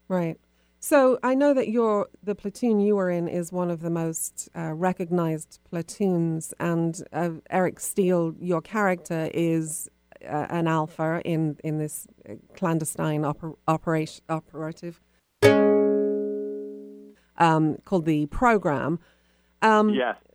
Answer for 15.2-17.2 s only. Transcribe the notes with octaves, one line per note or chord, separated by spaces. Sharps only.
G#3 C#4